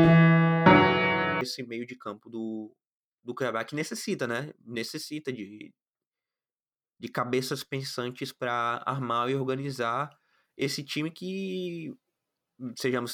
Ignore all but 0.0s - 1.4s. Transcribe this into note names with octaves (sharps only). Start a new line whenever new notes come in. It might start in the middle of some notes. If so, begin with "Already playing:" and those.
Already playing: E3
F#3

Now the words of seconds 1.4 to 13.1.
esse meio de campo do, do Cuiabá que necessita, né? Necessita de, de cabeças pensantes para armar e organizar esse time que, sejamos